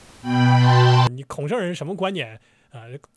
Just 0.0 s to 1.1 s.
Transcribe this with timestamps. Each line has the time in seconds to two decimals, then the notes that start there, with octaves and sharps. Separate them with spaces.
0.21 B2 G5 B5
0.56 A5 C6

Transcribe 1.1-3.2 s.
你孔圣人什么观点啊？